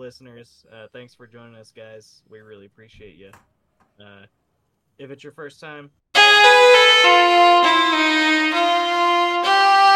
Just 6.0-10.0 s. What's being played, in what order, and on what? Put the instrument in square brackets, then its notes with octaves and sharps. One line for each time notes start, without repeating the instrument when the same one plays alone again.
[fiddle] G#4
B4
A4
F4
E4
D#4
F4
G4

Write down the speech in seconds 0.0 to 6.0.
listeners. Uh, thanks for joining us, guys. We really appreciate you. Uh, if it's your first time,